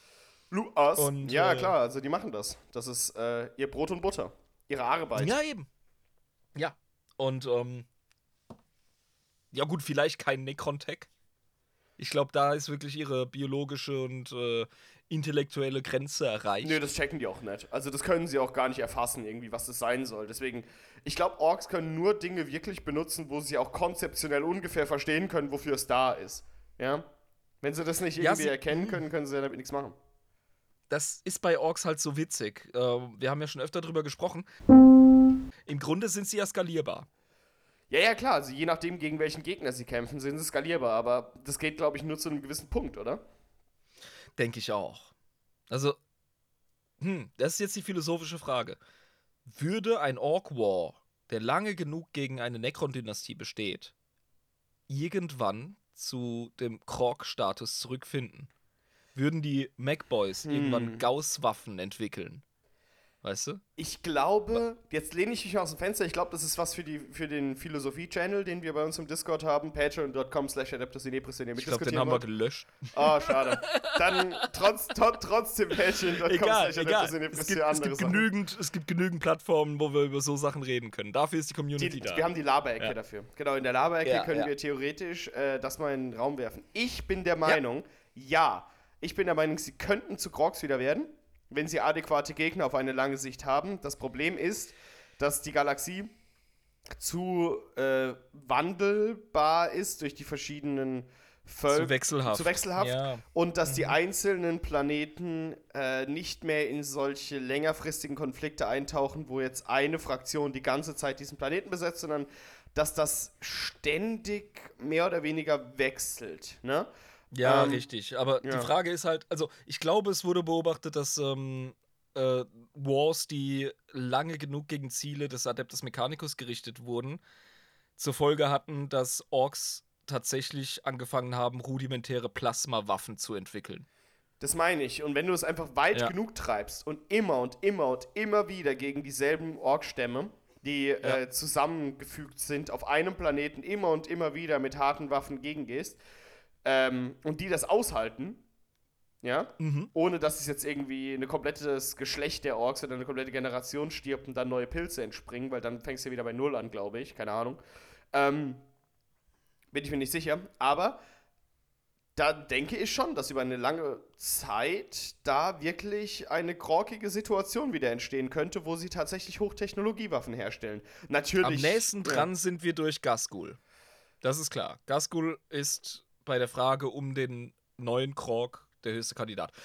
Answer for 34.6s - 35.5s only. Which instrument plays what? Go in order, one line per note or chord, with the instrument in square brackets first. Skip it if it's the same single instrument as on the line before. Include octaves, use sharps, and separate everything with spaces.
[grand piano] C4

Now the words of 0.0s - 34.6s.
Luas. Und, ja, äh, klar, also die machen das. Das ist äh, ihr Brot und Butter. Ihre Arbeit. Ja, eben. Ja. Und, ähm, ja gut, vielleicht kein Necron-Tech. Ich glaube, da ist wirklich ihre biologische und äh, intellektuelle Grenze erreicht. Nö, das checken die auch nicht. Also das können sie auch gar nicht erfassen, irgendwie, was das sein soll. Deswegen, ich glaube, Orks können nur Dinge wirklich benutzen, wo sie auch konzeptionell ungefähr verstehen können, wofür es da ist. Ja? Wenn sie das nicht Ja, irgendwie sie- erkennen können, können sie ja damit nichts machen. Das ist bei Orks halt so witzig. Äh, wir haben ja schon öfter drüber gesprochen.